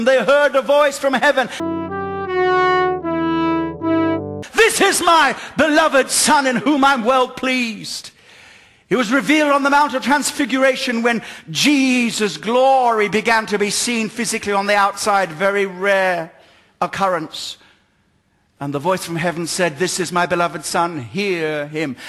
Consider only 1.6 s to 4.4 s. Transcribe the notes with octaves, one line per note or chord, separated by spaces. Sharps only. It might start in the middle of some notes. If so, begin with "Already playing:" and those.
Already playing: F#2 D3 E4
G4
E2 D3 F#4
E2 D3 E4
G2 D3 E4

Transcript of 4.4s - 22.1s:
This is my beloved Son in whom I'm well pleased. It was revealed on the Mount of Transfiguration when Jesus' glory began to be seen physically on the outside. Very rare occurrence. And the voice from heaven said, This is my beloved Son, hear him.